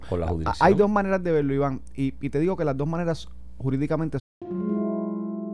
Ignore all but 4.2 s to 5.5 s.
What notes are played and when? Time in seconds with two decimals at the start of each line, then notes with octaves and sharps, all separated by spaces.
4.42 F4
4.51 F#3
4.60 G#3
4.69 E4